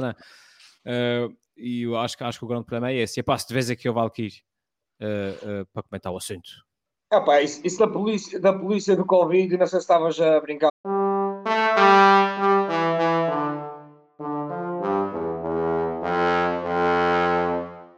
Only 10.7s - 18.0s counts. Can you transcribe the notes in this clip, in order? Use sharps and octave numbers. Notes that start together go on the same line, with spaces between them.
G3
A3
G3
G3
E3
E3
D3
D3
F3
G2
E2
E2
F2
F2